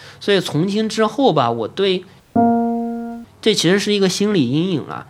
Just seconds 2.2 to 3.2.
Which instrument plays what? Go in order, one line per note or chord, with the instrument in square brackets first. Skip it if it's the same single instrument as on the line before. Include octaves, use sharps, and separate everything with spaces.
[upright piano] A#3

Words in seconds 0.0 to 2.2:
所以从今之后吧，我对